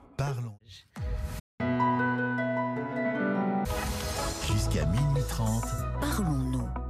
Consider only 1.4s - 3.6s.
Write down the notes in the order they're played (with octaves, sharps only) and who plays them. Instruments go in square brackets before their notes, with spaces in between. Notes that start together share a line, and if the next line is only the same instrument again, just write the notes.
[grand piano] B2 [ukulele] E5
[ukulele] B5
B4
B4
E5
B5
[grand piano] C#3 [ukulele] A4
[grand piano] B3 [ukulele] E5
[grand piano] A3
[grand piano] G3 [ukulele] D4
[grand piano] F#3 [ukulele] G5